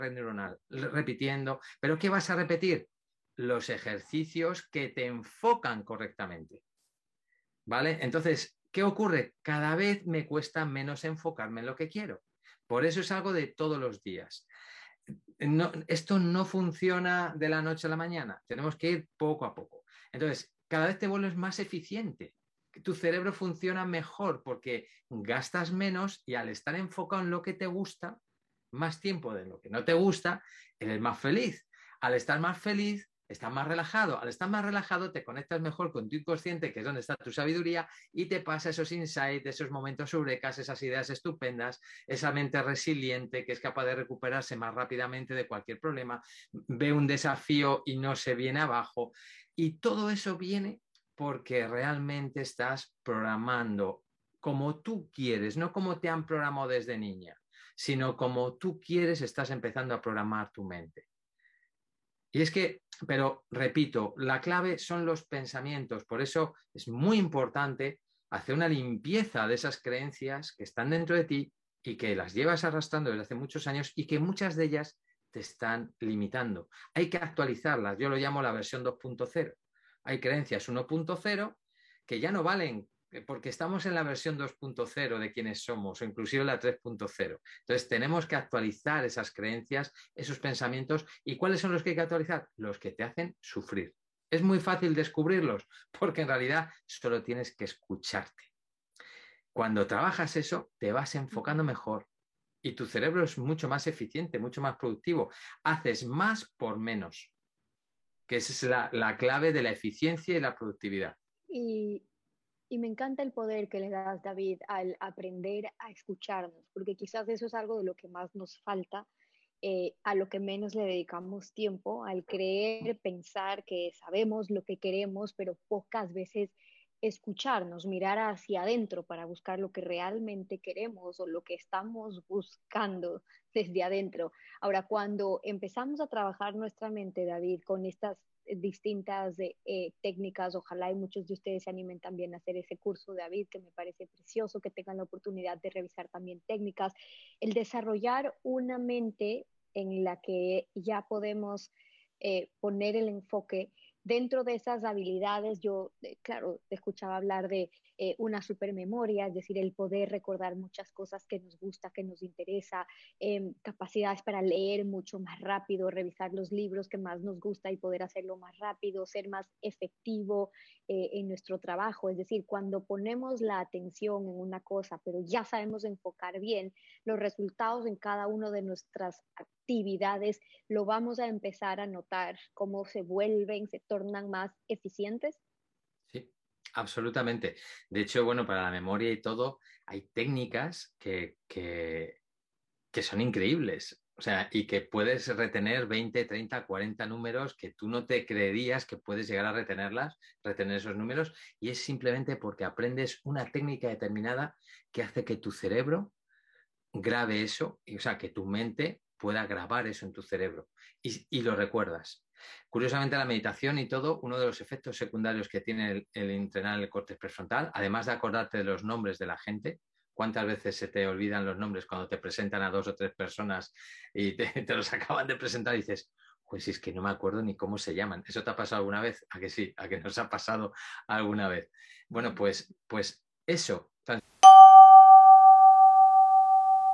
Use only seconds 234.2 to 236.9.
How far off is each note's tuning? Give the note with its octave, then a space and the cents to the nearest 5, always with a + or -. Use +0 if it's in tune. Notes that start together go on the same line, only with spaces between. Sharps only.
G5 -40 D6 +0